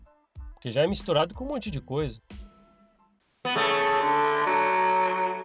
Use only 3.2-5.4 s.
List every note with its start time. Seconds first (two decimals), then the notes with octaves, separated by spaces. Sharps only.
3.45 B3
3.55 C#3 A3
4.01 D3
4.46 F#3